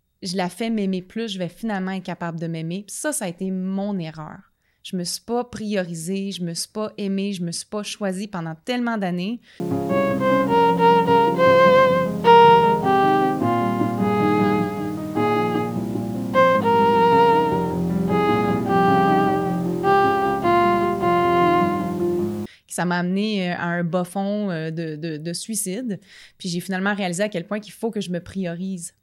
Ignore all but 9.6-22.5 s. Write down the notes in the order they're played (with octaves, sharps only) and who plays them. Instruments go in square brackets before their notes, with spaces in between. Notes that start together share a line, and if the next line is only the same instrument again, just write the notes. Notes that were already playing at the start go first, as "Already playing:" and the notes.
Already playing: [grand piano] C#3 F3 G#3
C#3
[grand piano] C2 [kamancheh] C#5
[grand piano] C3
[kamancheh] C5
[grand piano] C#4
[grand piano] F1 [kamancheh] A#4
[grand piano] F2
[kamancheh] A#4
[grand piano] G3
[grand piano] C#3 [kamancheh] A#4
[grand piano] F3
[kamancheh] C5
[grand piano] C#3
G1
F2
G#3
[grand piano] F1 [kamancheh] A#4
[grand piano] D#2
G#3
[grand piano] C3 [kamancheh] G4
[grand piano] D#3
C4
[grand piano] A#2 [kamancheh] F4
[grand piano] G3
A#2
[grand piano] G2 [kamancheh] G#4
[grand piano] D#3
G2
G2
D#3
D#4
[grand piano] A#2 [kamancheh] G#4
[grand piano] F3
A#2
C2
A#2
C4
[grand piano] A#1 [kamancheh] C5
[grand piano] G#2
[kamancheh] A#4
[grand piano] G3
F2
C#3
D#4
F1
F2
G3
[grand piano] C2 [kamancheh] G#4
[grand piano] A#2
C2
[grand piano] F2 [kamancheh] G4
[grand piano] C#3
D#4
F1
F2
F3
[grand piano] C#2 [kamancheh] G4
[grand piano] C#3
C#2
[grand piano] A#2 [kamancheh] F4
[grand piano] G3
G4
[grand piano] F1 [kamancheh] F4
[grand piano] F2
D#3
G2
F3
F4
G#2